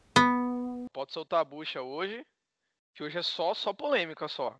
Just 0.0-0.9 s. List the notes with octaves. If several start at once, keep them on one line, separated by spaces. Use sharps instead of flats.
B3